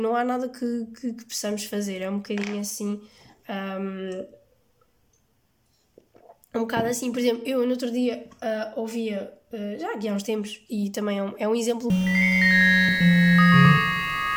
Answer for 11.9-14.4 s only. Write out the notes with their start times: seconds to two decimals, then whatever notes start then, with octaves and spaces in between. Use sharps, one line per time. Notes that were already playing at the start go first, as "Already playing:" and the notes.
Already playing: F#3
12.07 B6
12.15 C7
12.22 C#7
12.32 C7
12.41 A#6
12.51 G#6
12.61 G#6
13.01 F3
13.38 D#6
13.52 C#3 C#6
13.61 D#6
13.65 D3 D6